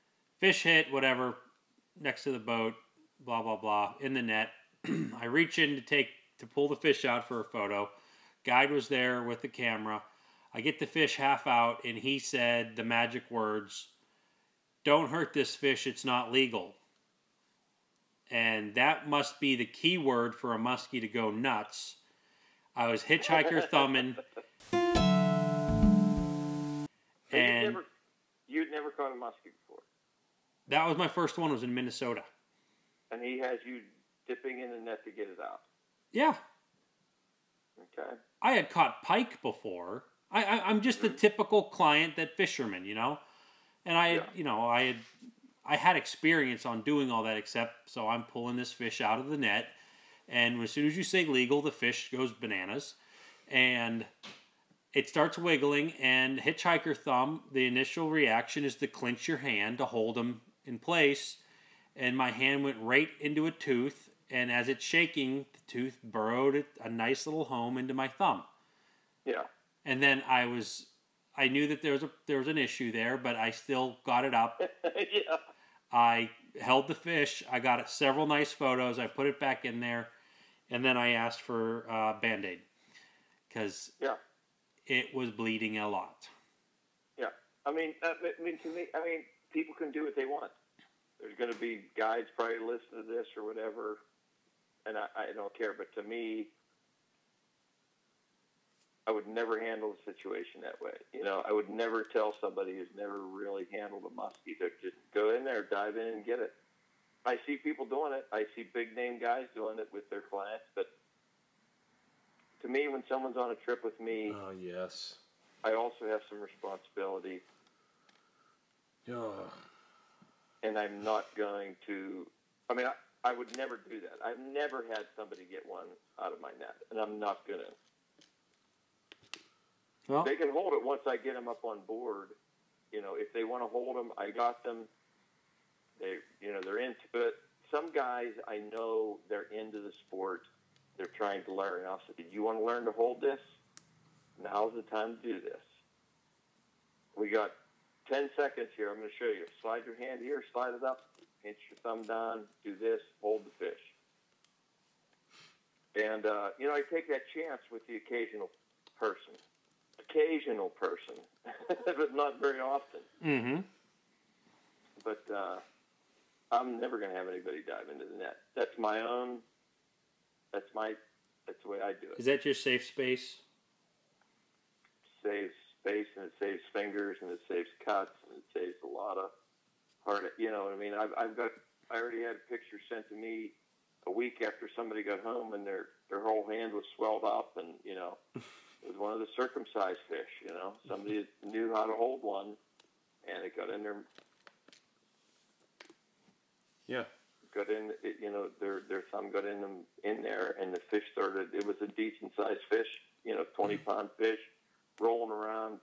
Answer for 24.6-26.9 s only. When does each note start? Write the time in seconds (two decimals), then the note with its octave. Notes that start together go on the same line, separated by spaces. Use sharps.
24.73 F4
24.95 D3 E3 F#3 E5
25.68 A1
25.82 F#3 G#3
26.17 F3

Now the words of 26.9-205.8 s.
And, and you'd never, you'd never caught a muskie before, that was my first one. It was in Minnesota. and he has you dipping in the net to get it out. Yeah, Okay. I had caught pike before. I, I I'm just the mm-hmm. typical client that fisherman, you know, and I, had, Yeah. you know, I had I had experience on doing all that. Except so I'm pulling this fish out of the net, and as soon as you say legal, the fish goes bananas, and it starts wiggling. And hitchhiker thumb, the initial reaction is to clench your hand to hold him in place, and my hand went right into a tooth. And as it's shaking, the tooth burrowed a nice little home into my thumb. Yeah. And then I was, I knew that there was a there was an issue there, but I still got it up. yeah. I held the fish. I got several nice photos. I put it back in there, and then I asked for uh, band aid because Yeah. it was bleeding a lot. Yeah. I mean, uh, I mean, to me, I mean, people can do what they want. There's going to be guys probably listen to this or whatever, and I, I don't care. But to me, I would never handle the situation that way. You know, I would never tell somebody who's never really handled a muskie to just go in there, dive in, and get it. I see people doing it. I see big name guys doing it with their clients, but to me, when someone's on a trip with me, Oh yes. I also have some responsibility Oh, and I'm not going to. I mean, I, I would never do that. I've never had somebody get one out of my net, and I'm not going to. Well, They can hold it once I get them up on board. You know, if they want to hold them, I got them. They, you know, they're into it. Some guys I know they're into the sport. They're trying to learn. I'll say, "You want to learn to hold this? Now's the time to do this." We got 10 seconds here. I'm going to show you. Slide your hand here, slide it up, pinch your thumb down, do this, hold the fish. And, uh, you know, I take that chance with the occasional person. Occasional person, but not very often. mm-hmm. But uh, I'm never going to have anybody dive into the net. That's my own, that's my, that's the way I do it. Is that your safe space? saves space and it saves fingers and it saves cuts and it saves a lot of hard. You know what I mean? I've, I've got. I already had a picture sent to me a week after somebody got home and their their whole hand was swelled up and you know was one of the circumcised fish. You know somebody knew how to hold one and it got in their yeah. got in. It, you know their their thumb got in them in there and the fish started. It was a decent sized fish. You know, twenty mm-hmm. pound fish rolling around.